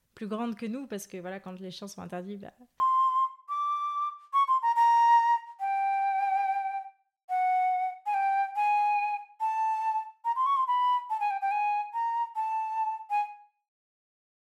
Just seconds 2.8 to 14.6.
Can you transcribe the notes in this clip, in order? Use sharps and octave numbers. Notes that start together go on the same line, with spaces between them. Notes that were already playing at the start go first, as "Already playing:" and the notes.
Already playing: C6
D6
C#6
C6
A#5
A#5
G5
F#5
G#5
G5
G#5
A5
A#5
C6
C#6
C6
B5
A5
G#5
G5
G5
G#5
A#5
A5
G#5